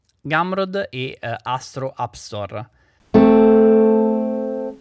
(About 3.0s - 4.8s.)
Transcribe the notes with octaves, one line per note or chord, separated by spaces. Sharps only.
A3 C4 A4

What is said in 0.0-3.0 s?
Gamrod e uh, Astro App Store